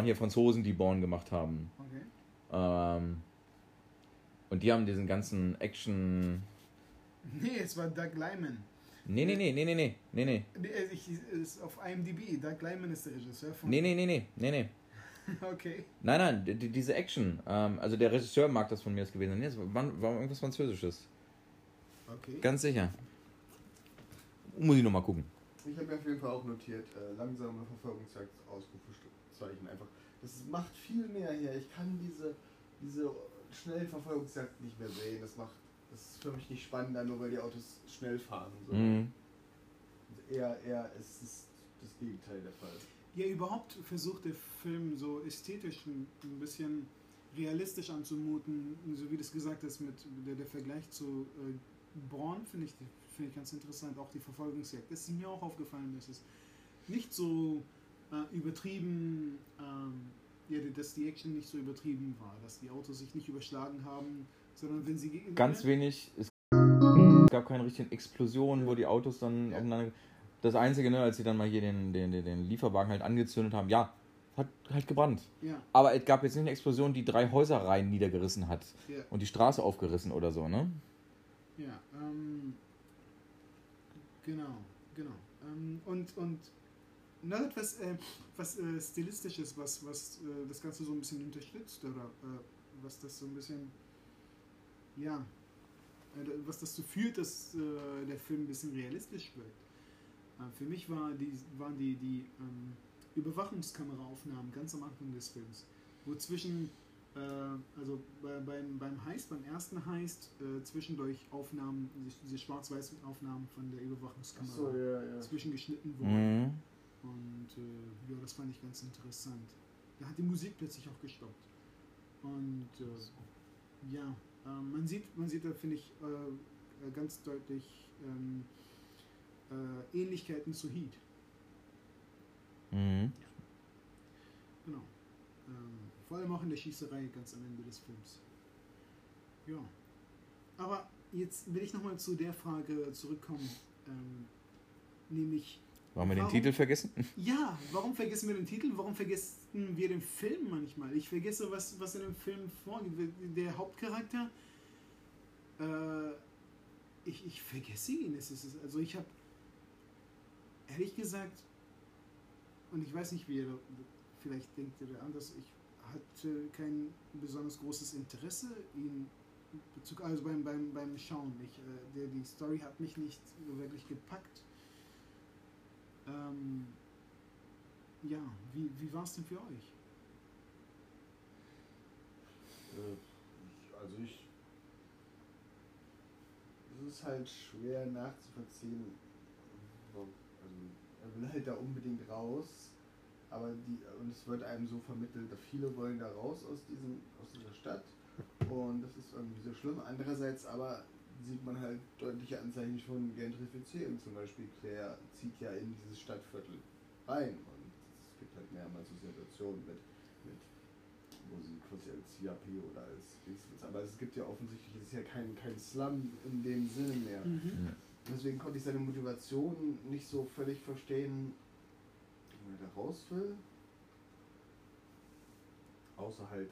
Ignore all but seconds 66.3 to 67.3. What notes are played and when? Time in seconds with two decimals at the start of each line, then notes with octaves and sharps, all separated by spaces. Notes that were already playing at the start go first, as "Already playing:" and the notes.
66.52 C3 D#4 F4
66.81 C#4 D#4
66.96 D#3 F#3
67.10 C#4 D#4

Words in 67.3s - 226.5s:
gab keine richtigen Explosionen, wo die Autos dann Ja. aufeinander. Das Einzige, ne, als sie dann mal hier den, den, den- Lieferwagen halt angezündet haben, ja, hat halt gebrannt. Ja, Aber es gab jetzt nicht eine Explosion, die drei Häuserreihen niedergerissen hat ja, und die Straße aufgerissen oder so, ne? ja. Ähm, genau, genau. Ähm, und, und noch etwas, äh, was äh, stilistisches, was, was äh, das Ganze so ein bisschen unterstützt oder äh, was das so ein bisschen, ja, äh, was dazu führt, dass äh, der Film ein bisschen realistisch wird. Äh, für mich war die, waren die, die ähm, Überwachungskameraaufnahmen ganz am Anfang des Films, wo zwischen, äh, also bei, beim, beim Heist, beim ersten Heist, äh, zwischendurch Aufnahmen, diese, schwarz-weißen Aufnahmen von der Überwachungskamera ja, ja. zwischengeschnitten wurden. Mhm. Und äh, ja, das fand ich ganz interessant. Da hat die Musik plötzlich auch gestoppt. Und äh, ja, äh, man sieht, man sieht da finde ich ganz deutlich ähm, äh, Ähnlichkeiten zu Heat. Mhm. Genau. Ähm, vor allem auch in der Schießerei ganz am Ende des Films. Ja. Aber jetzt will ich nochmal zu der Frage zurückkommen, ähm, nämlich Wollen wir den Warum? Titel vergessen? Ja, warum vergessen wir den Titel? Warum vergessen wir den Film manchmal? Ich vergesse, was, was in dem Film vorgeht. Der Hauptcharakter, äh, ich, ich vergesse ihn. Es ist, also ich habe, ehrlich gesagt, und ich weiß nicht, wie er, vielleicht denkt er anders, ich hatte kein besonders großes Interesse, ihn Bezug, also beim, beim, beim Schauen. Ich, äh, der, die Story hat mich nicht wirklich gepackt. Ähm, ja, wie, wie war es denn für euch? Äh, Also ich. Es ist halt schwer nachzuvollziehen. Also er will halt da unbedingt raus. aber die, und es wird einem so vermittelt, dass viele wollen da raus aus, diesem, aus dieser Stadt und das ist irgendwie so schlimm. Andererseits aber sieht man halt deutliche Anzeichen von Gentrifizierung. Zum Beispiel Claire zieht ja in dieses Stadtviertel rein und es gibt halt mehrmals so Situationen mit, mit wo sie quasi als CAP oder als aber es gibt ja offensichtlich, es ist ja kein, kein Slum in dem Sinne mehr. Mhm. Deswegen konnte ich seine Motivation nicht so völlig verstehen, wo er da raus will. Außer halt.